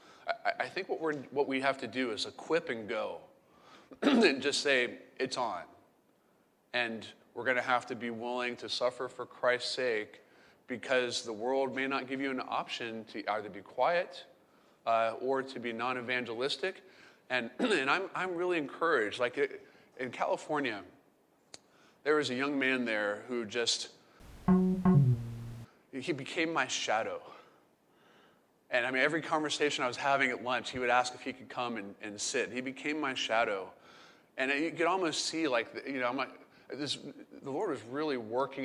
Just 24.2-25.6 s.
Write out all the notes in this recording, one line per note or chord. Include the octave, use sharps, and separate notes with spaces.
F#3
F#3
C#3
B2
A#2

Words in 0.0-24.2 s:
I, think what, we're, what we have to do is equip and go and just say, it's on. And we're going to have to be willing to suffer for Christ's sake because the world may not give you an option to either be quiet uh, or to be non evangelistic. And, and I'm, I'm really encouraged. Like in California, there was a young man there who just,